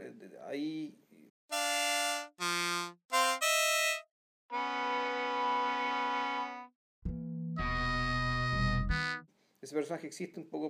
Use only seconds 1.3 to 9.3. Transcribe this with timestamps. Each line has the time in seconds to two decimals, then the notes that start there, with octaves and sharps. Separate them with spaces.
1.52 D4 F5
2.41 F3
3.13 C4 C5 F5
3.42 D#5 E5
4.52 B3 C#4 B4
7.05 E3 A#3
7.59 D#1 B2 D#5
8.52 F1 G3
8.90 D#3 B3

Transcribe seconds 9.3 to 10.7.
ese personaje existe un poco